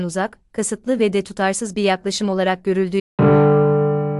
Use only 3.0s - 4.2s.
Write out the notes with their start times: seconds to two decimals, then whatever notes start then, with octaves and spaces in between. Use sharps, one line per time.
3.19 D3 G3